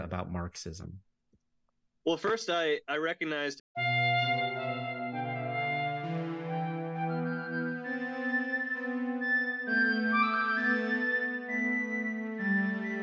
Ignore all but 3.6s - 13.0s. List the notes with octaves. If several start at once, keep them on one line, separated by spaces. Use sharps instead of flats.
B2 F5
C3
E5
B2 F5
D3 G5
F5
E5
F5
D3
E3
G5
B3 G5
F6
G6
F6
G6
C4 A6
B3
A6
A3 G6
D6
E6
G6
G6
B3 A6
B3
A3 B6
G3 A6
B6